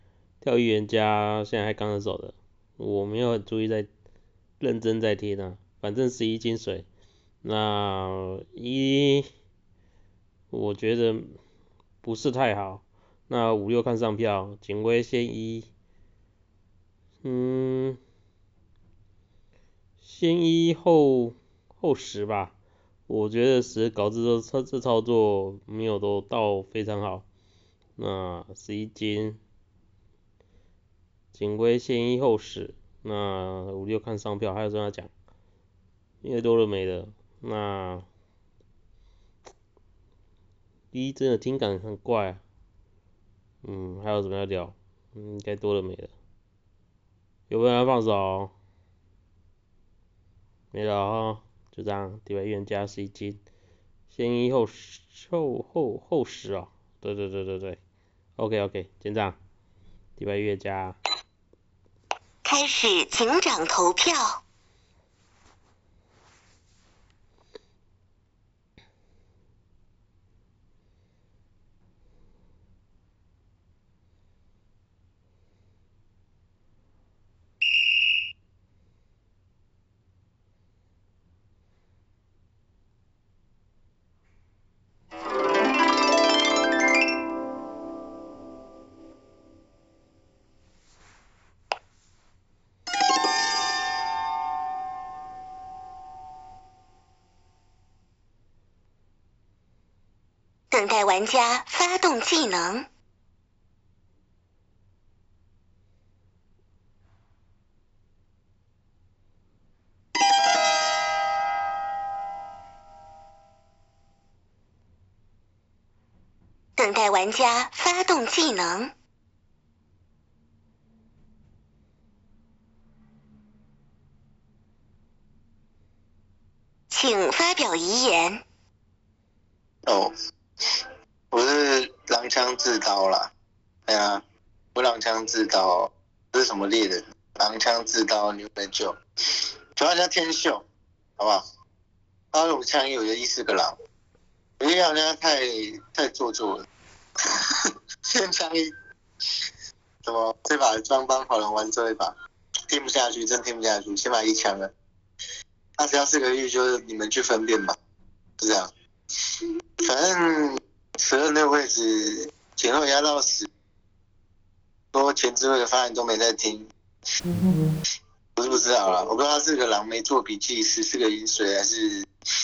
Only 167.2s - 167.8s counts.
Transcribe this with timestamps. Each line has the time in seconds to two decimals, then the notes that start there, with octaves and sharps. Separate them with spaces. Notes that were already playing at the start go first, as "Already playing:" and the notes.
167.24 F3
167.32 G#2
167.41 F#3
167.49 D#3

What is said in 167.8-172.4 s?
我是不知道了。我不知道他是个狼没做笔记，是是个饮水还是